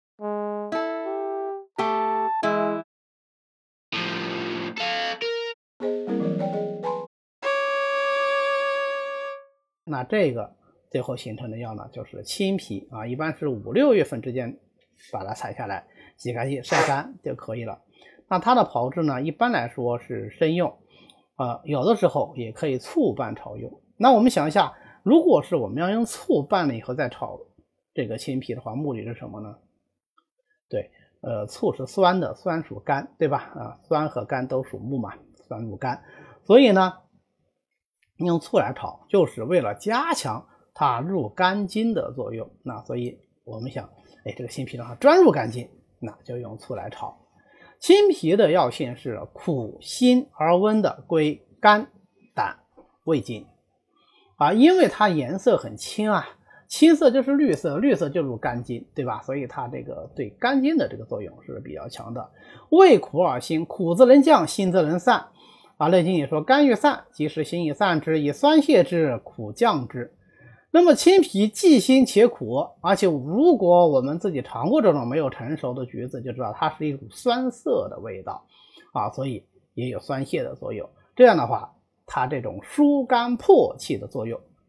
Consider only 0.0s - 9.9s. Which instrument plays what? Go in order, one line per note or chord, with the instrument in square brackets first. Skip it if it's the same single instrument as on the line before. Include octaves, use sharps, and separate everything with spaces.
[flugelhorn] G#3
[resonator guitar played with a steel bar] E4 A4
[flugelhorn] G4
[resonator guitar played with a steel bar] A3 G4 [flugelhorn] A5
[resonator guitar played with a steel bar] E3 E4 [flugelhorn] G#3
[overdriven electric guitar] A2 F3
A4 F5
A#4
[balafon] B3 G#4 C5 D#5
G3 A#3 C4 E4 A#4
E3 F#3 A#4 C#5
C#5 D5 G5
G#4 D#5
B4 G#5 A5 B5 C6
[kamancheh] C#5 D6